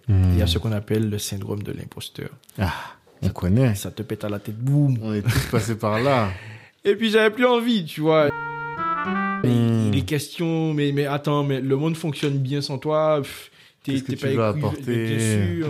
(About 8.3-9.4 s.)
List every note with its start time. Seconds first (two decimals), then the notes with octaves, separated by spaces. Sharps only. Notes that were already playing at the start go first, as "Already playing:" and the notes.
Already playing: D3 A#4
8.77 F3 E4
8.96 D4
9.05 G3 F#4
9.14 G4